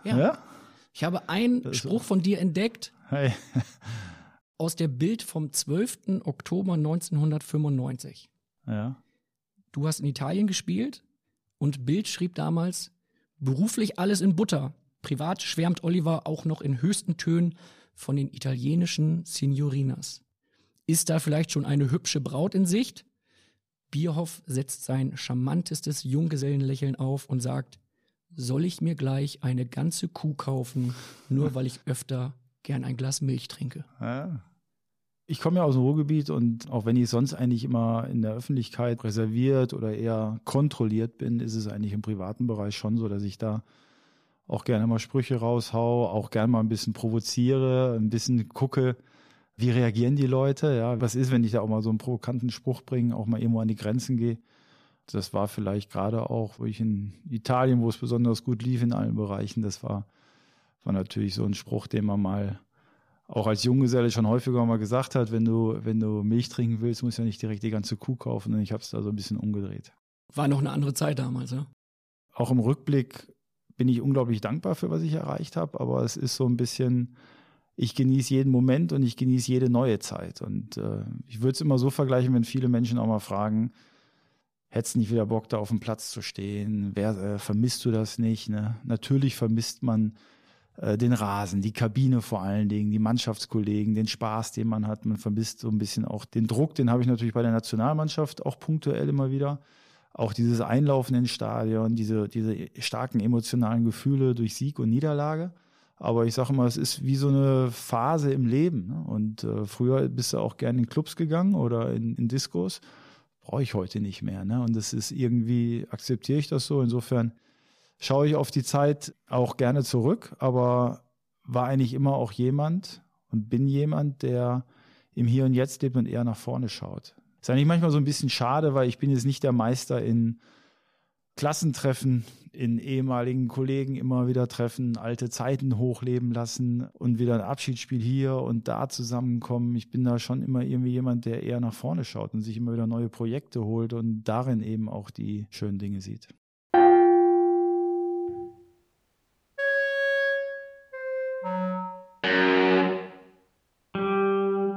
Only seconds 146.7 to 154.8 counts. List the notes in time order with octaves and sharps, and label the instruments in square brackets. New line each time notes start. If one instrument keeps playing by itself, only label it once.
[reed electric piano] F4 G5
[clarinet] C#5
C5
F#3
[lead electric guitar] F#2
[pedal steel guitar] G3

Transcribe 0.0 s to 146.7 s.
Ja. ja? Ich habe einen Spruch von dir entdeckt. Hey. aus der Bild vom 12. Oktober 1995. Ja. Du hast in Italien gespielt und Bild schrieb damals, beruflich alles in Butter. Privat schwärmt Oliver auch noch in höchsten Tönen von den italienischen Signorinas. Ist da vielleicht schon eine hübsche Braut in Sicht? Bierhoff setzt sein charmantestes Junggesellenlächeln auf und sagt, soll ich mir gleich eine ganze Kuh kaufen, nur weil ich öfter gern ein Glas Milch trinke? Ich komme ja aus dem Ruhrgebiet und auch wenn ich sonst eigentlich immer in der Öffentlichkeit reserviert oder eher kontrolliert bin, ist es eigentlich im privaten Bereich schon so, dass ich da auch gerne mal Sprüche raushau, auch gerne mal ein bisschen provoziere, ein bisschen gucke, wie reagieren die Leute, ja, was ist, wenn ich da auch mal so einen provokanten Spruch bringe, auch mal irgendwo an die Grenzen gehe. Das war vielleicht gerade auch, wo ich in Italien, wo es besonders gut lief in allen Bereichen, das war, war natürlich so ein Spruch, den man mal auch als Junggeselle schon häufiger mal gesagt hat, wenn du, wenn du Milch trinken willst, musst du ja nicht direkt die ganze Kuh kaufen. Und ich habe es da so ein bisschen umgedreht. War noch eine andere Zeit damals, ja? Auch im Rückblick bin ich unglaublich dankbar für, was ich erreicht habe, aber es ist so ein bisschen, ich genieße jeden Moment und ich genieße jede neue Zeit. Und äh, ich würde es immer so vergleichen, wenn viele Menschen auch mal fragen, hättest nicht wieder Bock, da auf dem Platz zu stehen? Wer, äh, vermisst du das nicht? Ne? Natürlich vermisst man äh, den Rasen, die Kabine vor allen Dingen, die Mannschaftskollegen, den Spaß, den man hat. Man vermisst so ein bisschen auch den Druck, den habe ich natürlich bei der Nationalmannschaft auch punktuell immer wieder. Auch dieses Einlaufen ins Stadion, diese, diese starken emotionalen Gefühle durch Sieg und Niederlage. Aber ich sage mal, es ist wie so eine Phase im Leben. Ne? Und äh, früher bist du auch gerne in Clubs gegangen oder in, in Diskos. Brauche ich heute nicht mehr. Ne? Und das ist irgendwie, akzeptiere ich das so. Insofern schaue ich auf die Zeit auch gerne zurück, aber war eigentlich immer auch jemand und bin jemand, der im Hier und Jetzt lebt und eher nach vorne schaut. Ist eigentlich manchmal so ein bisschen schade, weil ich bin jetzt nicht der Meister in Klassentreffen, in ehemaligen Kollegen immer wieder treffen, alte Zeiten hochleben lassen und wieder ein Abschiedsspiel hier und da zusammenkommen. Ich bin da schon immer irgendwie jemand, der eher nach vorne schaut und sich immer wieder neue Projekte holt und darin eben auch die schönen Dinge sieht